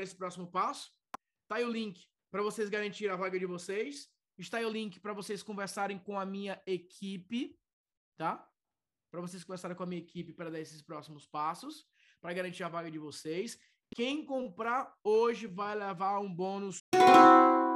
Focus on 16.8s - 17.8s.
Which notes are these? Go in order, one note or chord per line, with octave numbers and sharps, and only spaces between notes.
F#4
B4
C4
E4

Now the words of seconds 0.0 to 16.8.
esse próximo passo. Tá aí o link para vocês garantirem a vaga de vocês. Está aí o link para vocês conversarem com a minha equipe, tá? Para vocês conversarem com a minha equipe para dar esses próximos passos, para garantir a vaga de vocês. Quem comprar hoje vai levar um bônus